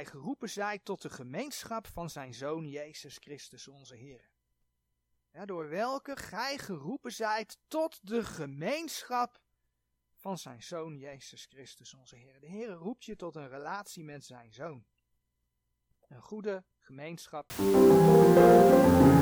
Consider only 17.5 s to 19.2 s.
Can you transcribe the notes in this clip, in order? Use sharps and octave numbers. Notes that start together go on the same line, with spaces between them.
G2
G3 C4 E4
E3
G3 A#3
F3
A#3 F4 G#4 C5
G3
C#4 G4 C5
F2
C#3 E3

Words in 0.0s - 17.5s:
geroepen zijt tot de gemeenschap van zijn Zoon Jezus Christus onze Heer. Ja, door welke gij geroepen zijt tot de gemeenschap van zijn Zoon Jezus Christus onze Heer. De Heer roept je tot een relatie met zijn Zoon. Een goede gemeenschap